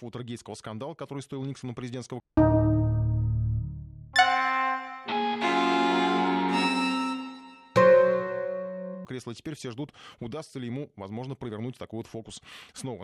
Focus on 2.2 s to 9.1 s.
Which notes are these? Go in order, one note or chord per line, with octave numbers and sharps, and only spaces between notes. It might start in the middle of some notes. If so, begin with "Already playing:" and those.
D1 D#4
C4 F#5 A6
A2 A#3 G#4 G#5
F#2 F4
C4 A#5 E6
F#3 C5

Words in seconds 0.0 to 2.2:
Утергейского скандала, который стоил Никсону президентского